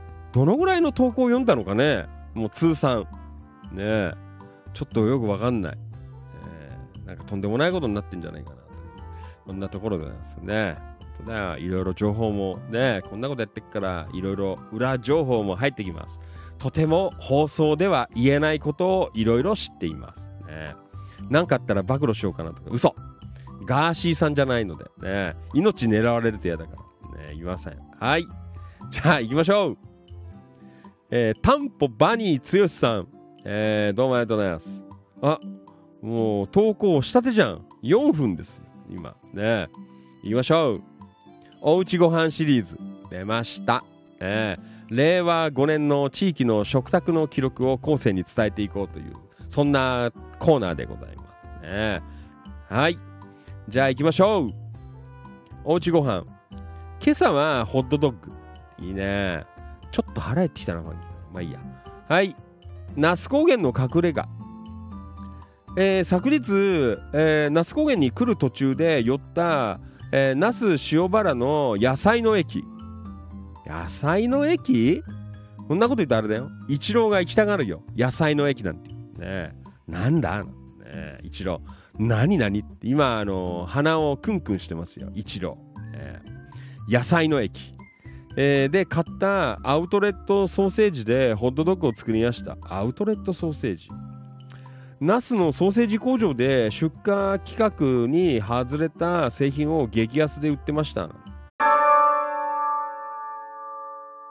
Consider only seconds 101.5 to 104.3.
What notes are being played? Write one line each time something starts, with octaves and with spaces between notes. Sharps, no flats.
D4 A4 C#5 D5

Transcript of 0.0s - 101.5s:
どのぐらいの投稿を読んだのかね。もう通算。ねちょっとよくわかんない。なんかとんでもないことになってんじゃないかなという、こんなところでございますね。いろいろ情報もね、こんなことやってっから、いろいろ裏情報も入ってきます。とても放送では言えないことをいろいろ知っています。ね。なんかあったら暴露しようかなとか、嘘ガーシーさんじゃないので、ね、命狙われると嫌だから、ね、言いません。はい。じゃあ行きましょう。えー、タンポバニー剛さん、えー、どうもありがとうございます。あ、もう投稿したてじゃん。4分です、今。ね。行きましょう。おうちごはんシリーズ、出ました。え、令和5年の地域の食卓の記録を後世に伝えていこうという、そんなコーナーでございますね。はい。じゃあ行きましょう。おうちごはん。今朝はホットドッグ。いいね。ちょっと腹減ってきたな、まあいいや。はい。那須高原の隠れ家。えー、昨日、えー、那須高原に来る途中で寄った、えー、那須塩原の野菜の駅。野菜の駅？こんなこと言ったらあれだよ。一郎が行きたがるよ。野菜の駅なんて。ねなんだ？ね一郎。何何？って今、あの、鼻をクンクンしてますよ。一郎。ね、野菜の駅。えー、で、買ったアウトレットソーセージでホットドッグを作りました。アウトレットソーセージ。ナスのソーセージ工場で出荷規格に外れた製品を激安で売ってました。